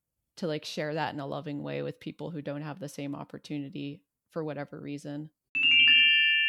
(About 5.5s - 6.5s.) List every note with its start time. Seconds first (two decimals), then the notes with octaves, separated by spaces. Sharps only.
5.55 E7
5.63 F7
5.71 D7
5.79 G7
5.88 A6